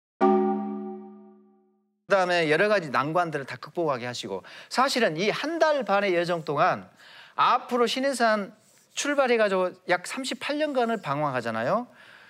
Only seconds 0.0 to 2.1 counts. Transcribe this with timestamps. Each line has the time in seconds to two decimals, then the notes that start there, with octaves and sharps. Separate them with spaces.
0.21 G#3 C#4 F#4 G5 D6